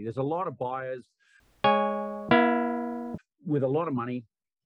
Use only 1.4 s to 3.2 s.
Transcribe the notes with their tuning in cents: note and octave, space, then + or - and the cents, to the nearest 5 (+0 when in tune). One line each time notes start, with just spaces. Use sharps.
G#3 +0 C#5 +5 G#5 -10
A#3 +45 E4 +0 F5 -40